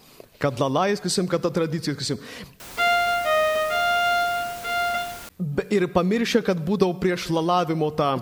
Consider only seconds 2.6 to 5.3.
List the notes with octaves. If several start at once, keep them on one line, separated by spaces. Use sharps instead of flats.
F5
D#5
F5
F5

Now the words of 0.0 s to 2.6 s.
Kad lalais, kasim, kad ta tradicija, kasim.